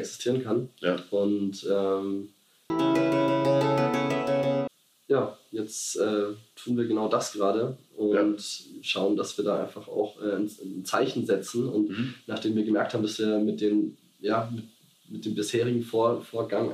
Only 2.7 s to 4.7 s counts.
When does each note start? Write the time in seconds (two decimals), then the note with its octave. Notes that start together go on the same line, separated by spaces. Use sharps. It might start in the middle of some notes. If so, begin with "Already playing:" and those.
Already playing: E3 A3 E4 G4
2.79 C#3 C#4
2.95 C#3 B4
3.12 C#3
3.28 C#3
3.45 C#3
3.61 C#3 A4
3.77 B3 B4
3.94 C#3 C#5
4.10 B3 E5
4.27 C#3
4.43 C#3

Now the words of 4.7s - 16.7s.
ja, jetzt äh, tun wir genau das gerade und schauen, dass wir da einfach auch äh, ein, ein Zeichen setzen. Und Mhm. nachdem wir gemerkt haben, dass wir mit, den, ja, mit, mit dem bisherigen Vor Vorgang